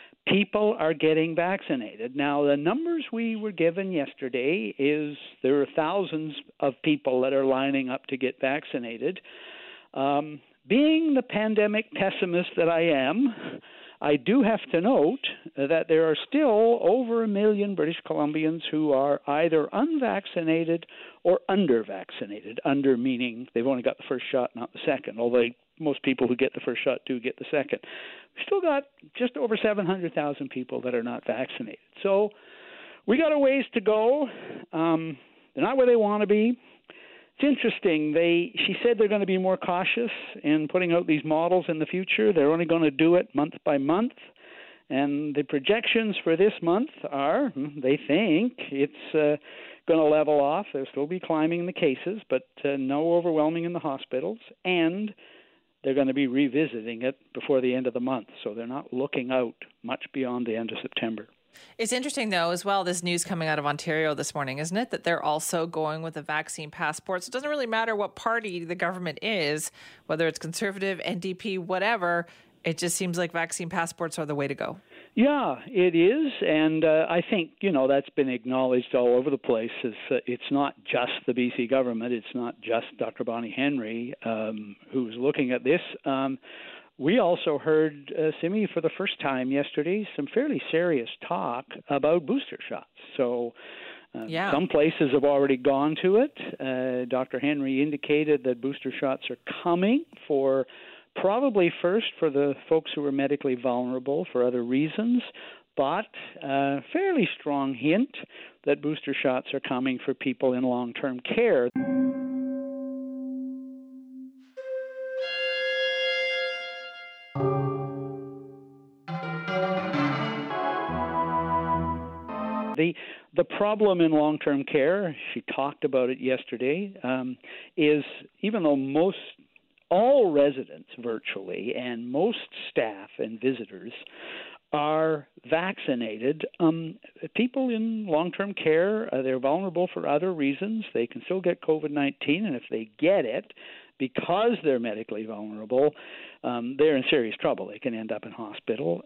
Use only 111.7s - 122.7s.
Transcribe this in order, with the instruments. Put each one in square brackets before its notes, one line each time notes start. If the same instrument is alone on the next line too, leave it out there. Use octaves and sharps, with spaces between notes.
[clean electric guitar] C4 C#5
[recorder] C5
[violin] F5 G#6
[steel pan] C#3 G4
[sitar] E3
A#4
F#3
F#3
G#2
C#3
A3
[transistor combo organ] E4 F#4 G#4 C5 C#5 G#5
E2 E3 B3
A3 C4 D#5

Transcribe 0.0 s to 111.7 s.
people are getting vaccinated. Now, the numbers we were given yesterday is there are thousands of people that are lining up to get vaccinated. Um, being the pandemic pessimist that I am, I do have to note that there are still over a million British Columbians who are either unvaccinated or under vaccinated. Under meaning they've only got the first shot, not the second, although most people who get the first shot do get the second. We've still got just over 700,000 people that are not vaccinated. So we got a ways to go. Um, they're not where they want to be. It's interesting. They she said they're going to be more cautious in putting out these models in the future. They're only going to do it month by month. And the projections for this month are hmm, they think it's uh, going to level off. There'll still be climbing in the cases, but uh, no overwhelming in the hospitals. And they're going to be revisiting it before the end of the month. So they're not looking out much beyond the end of September. It's interesting, though, as well, this news coming out of Ontario this morning, isn't it? That they're also going with a vaccine passport. So it doesn't really matter what party the government is, whether it's conservative, NDP, whatever. It just seems like vaccine passports are the way to go. Yeah, it is, and uh, I think you know that's been acknowledged all over the place. It's, uh, it's not just the BC government, it's not just Dr. Bonnie Henry um, who's looking at this. Um, we also heard, uh, Simi, for the first time yesterday, some fairly serious talk about booster shots. So, uh, yeah. some places have already gone to it. Uh, Dr. Henry indicated that booster shots are coming for probably first for the folks who are medically vulnerable for other reasons, but a fairly strong hint that booster shots are coming for people in long-term care.